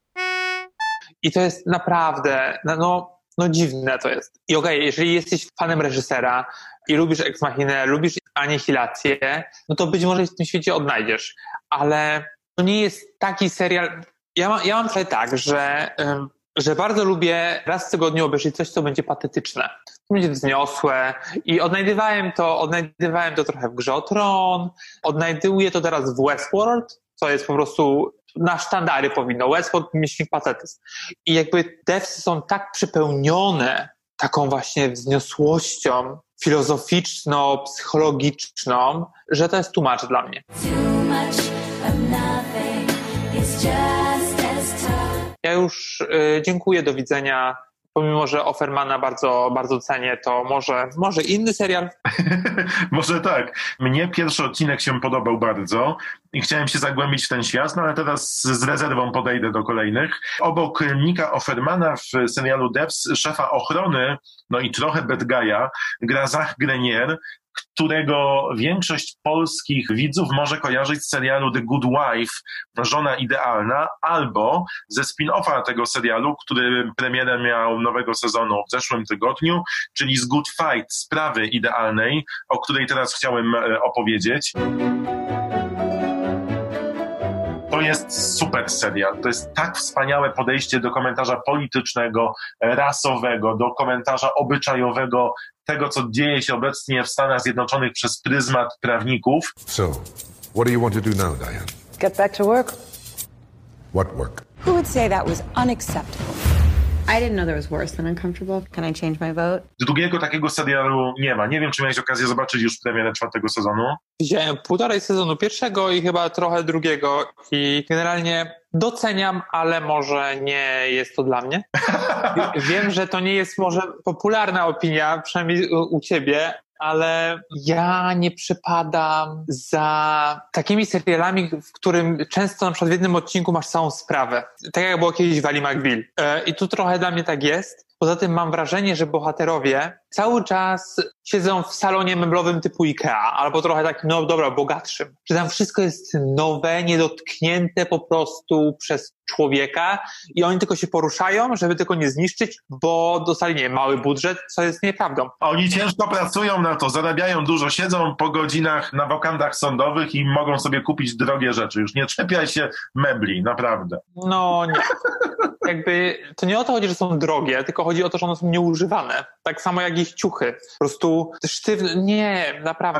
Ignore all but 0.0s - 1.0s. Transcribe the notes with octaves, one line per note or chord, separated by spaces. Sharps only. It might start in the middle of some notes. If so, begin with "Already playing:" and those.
F#4
A5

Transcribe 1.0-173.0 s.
I to jest naprawdę, no, no dziwne to jest. I okej, okay, jeżeli jesteś fanem reżysera i lubisz Ex Machinę, lubisz Anihilację, no to być może w tym świecie odnajdziesz. Ale to nie jest taki serial... Ja, ma, ja mam trochę tak, że że bardzo lubię raz w tygodniu obejrzeć coś, co będzie patetyczne. Będzie wzniosłe i odnajdywałem to, odnajdywałem to trochę w Grze o Tron, odnajduję to teraz w Westworld, co jest po prostu na sztandary powinno. Westworld myślnik patetyzm. I jakby devsy są tak przypełnione taką właśnie wzniosłością filozoficzno-psychologiczną, że to jest tłumacz dla mnie. Ja już y, dziękuję, do widzenia. Pomimo, że Offermana bardzo, bardzo cenię, to może, może inny serial? może tak. Mnie pierwszy odcinek się podobał bardzo i chciałem się zagłębić w ten świat, no ale teraz z rezerwą podejdę do kolejnych. Obok Nika Offermana w serialu Devs, szefa ochrony, no i trochę bad guy'a, gra Zach Grenier, którego większość polskich widzów może kojarzyć z serialu The Good Wife, Żona Idealna, albo ze spin-offa tego serialu, który premierę miał nowego sezonu w zeszłym tygodniu, czyli z Good Fight, Sprawy Idealnej, o której teraz chciałem e, opowiedzieć. To jest super serial. To jest tak wspaniałe podejście do komentarza politycznego, rasowego, do komentarza obyczajowego tego, co dzieje się obecnie w Stanach Zjednoczonych przez pryzmat prawników. So, what do you want to do now, Diane? Get back to work. What work? Who would say that was unacceptable? I didn't know there was worse than uncomfortable. Can I change my vote? Drugiego takiego serialu nie ma. Nie wiem, czy miałeś okazję zobaczyć już premierę czwartego sezonu. Widziałem półtorej sezonu pierwszego i chyba trochę drugiego i generalnie doceniam, ale może nie jest to dla mnie. Wiem, że to nie jest może popularna opinia, przynajmniej u ciebie, ale ja nie przypadam za takimi serialami, w którym często na przykład w jednym odcinku masz całą sprawę. Tak jak było kiedyś w Ali McBeal. E, I tu trochę dla mnie tak jest. Poza tym mam wrażenie, że bohaterowie cały czas siedzą w salonie meblowym typu IKEA, albo trochę takim, no dobra, bogatszym. Że tam wszystko jest nowe, niedotknięte po prostu przez człowieka i oni tylko się poruszają, żeby tylko nie zniszczyć, bo dostali, nie mały budżet, co jest nieprawdą. Oni ciężko pracują na to, zarabiają dużo, siedzą po godzinach na wakandach sądowych i mogą sobie kupić drogie rzeczy. Już nie czepiaj się mebli, naprawdę. No nie. Jakby to nie o to chodzi, że są drogie, tylko chodzi o to, że one są nieużywane. Tak samo jak ich ciuchy. Po prostu sztywne. Nie, naprawdę.